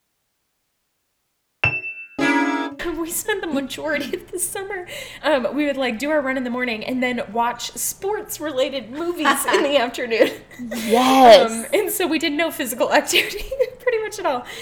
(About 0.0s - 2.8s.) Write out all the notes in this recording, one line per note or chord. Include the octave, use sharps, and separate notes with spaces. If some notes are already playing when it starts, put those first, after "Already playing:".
E7
A#3 C#4 D4 E4 G#4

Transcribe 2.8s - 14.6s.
we spent the majority of the summer um, we would like do our run in the morning and then watch sports related movies in the afternoon Yes. um, and so we did no physical activity pretty pretty much at all.